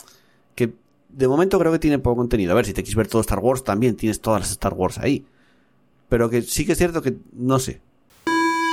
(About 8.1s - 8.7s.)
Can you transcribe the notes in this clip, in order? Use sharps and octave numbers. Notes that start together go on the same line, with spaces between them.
E4